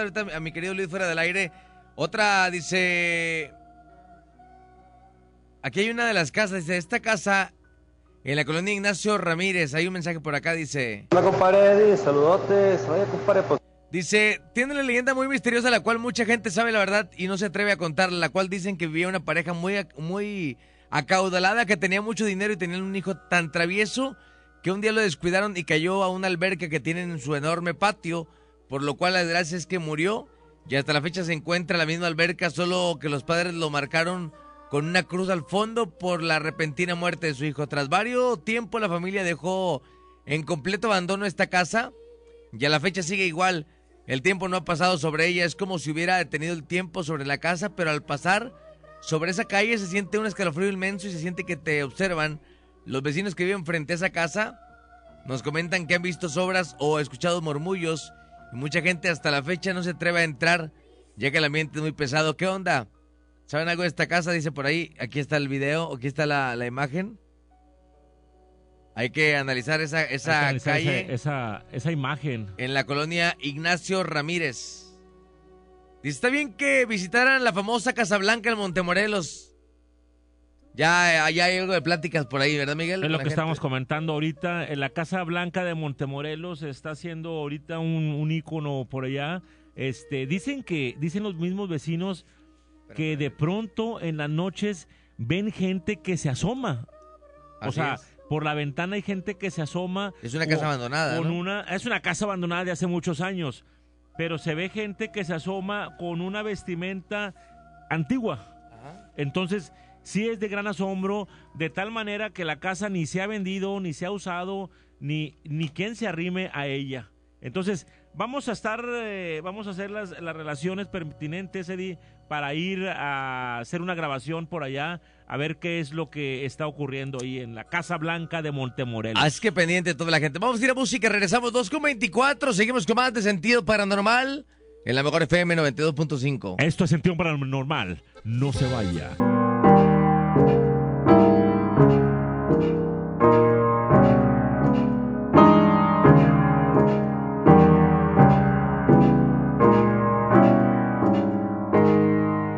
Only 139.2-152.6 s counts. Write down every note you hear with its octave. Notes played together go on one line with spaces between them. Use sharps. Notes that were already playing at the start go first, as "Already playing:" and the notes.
Already playing: A#2 G3 B3
D#2 D#3 G3
C#2 C#3 G3 A#3
G#2 G3 A#3 E4
C#2 C#3 G#3
G2 E3 A#3
A#2 A#3 D#4
C#2 B2 G3 C#4
C#3 G#3 B3
G2 E3 G#3 D#4
D#2 C#3 G#3
C#3 G#3 D#4
E2 D#3 G3
C#2 C#3 G3
C#2 C#3 E3 G3 B3
A#2 G#3 D#4
B2 G3 C#4 E4
G#2 G3 C#4 E4
G#2 D#3 G#3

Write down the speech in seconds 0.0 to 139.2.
ahorita a mi querido Luis fuera del aire. Otra dice... Aquí hay una de las casas, dice, esta casa en la colonia Ignacio Ramírez. Hay un mensaje por acá, dice... Hola compadre Eddie, saludotes. Oye compadre, pues Dice, tiene una leyenda muy misteriosa la cual mucha gente sabe la verdad y no se atreve a contarla, la cual dicen que vivía una pareja muy, muy acaudalada que tenía mucho dinero y tenían un hijo tan travieso que un día lo descuidaron y cayó a una alberca que tienen en su enorme patio, por lo cual la desgracia es que murió y hasta la fecha se encuentra la misma alberca, solo que los padres lo marcaron con una cruz al fondo por la repentina muerte de su hijo. Tras varios tiempo la familia dejó en completo abandono esta casa y a la fecha sigue igual. El tiempo no ha pasado sobre ella, es como si hubiera detenido el tiempo sobre la casa, pero al pasar sobre esa calle se siente un escalofrío inmenso y se siente que te observan. Los vecinos que viven frente a esa casa nos comentan que han visto sobras o escuchado murmullos y mucha gente hasta la fecha no se atreve a entrar ya que el ambiente es muy pesado. ¿Qué onda? ¿Saben algo de esta casa? Dice por ahí, aquí está el video, aquí está la, la imagen. Hay que analizar esa, esa Hay que analizar calle esa, esa imagen. en la colonia Ignacio Ramírez. Dice, está bien que visitaran la famosa Casa Blanca en Montemorelos. Ya, ya hay algo de pláticas por ahí, ¿verdad, Miguel? Es lo que estamos comentando ahorita. En la Casa Blanca de Montemorelos está haciendo ahorita un, un ícono por allá. Este, dicen que, dicen los mismos vecinos que de pronto en las noches ven gente que se asoma. O sea, es. por la ventana hay gente que se asoma. Es una casa abandonada, con ¿no? una, es una casa abandonada de hace muchos años. Pero se ve gente que se asoma con una vestimenta antigua. Entonces, sí es de gran asombro, de tal manera que la casa ni se ha vendido, ni se ha usado, ni, ni quien se arrime a ella. Entonces, vamos a estar, eh, vamos a hacer las, las relaciones pertinentes, Eddie, para ir a hacer una grabación por allá, a ver qué es lo que está ocurriendo ahí en la Casa Blanca de Montemorelos. Así que pendiente toda la gente. Vamos a ir a música, regresamos 2.24, seguimos con más de sentido paranormal en la mejor FM 92.5. Esto es Sentido Paranormal. No se vaya,